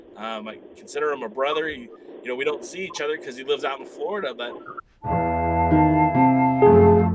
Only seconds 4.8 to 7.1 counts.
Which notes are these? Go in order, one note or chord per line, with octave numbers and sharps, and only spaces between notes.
E2 E4 F5 A5
D#3
C3
F#2 F3 A3 G#4